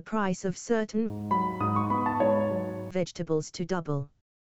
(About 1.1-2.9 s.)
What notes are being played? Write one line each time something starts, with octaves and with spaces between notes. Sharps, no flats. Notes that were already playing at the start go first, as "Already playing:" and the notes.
Already playing: G#2
F#3 B5
G#2 D#6
C#6
B3 B5
A5
G#2 C#5
F#3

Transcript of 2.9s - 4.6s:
vegetables to double.